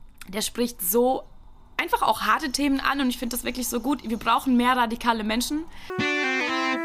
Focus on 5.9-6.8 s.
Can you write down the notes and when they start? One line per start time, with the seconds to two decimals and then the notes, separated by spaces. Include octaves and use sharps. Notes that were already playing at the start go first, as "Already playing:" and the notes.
Already playing: F#4
6.00 D4
6.24 C4
6.40 B3 D4
6.48 C4 E4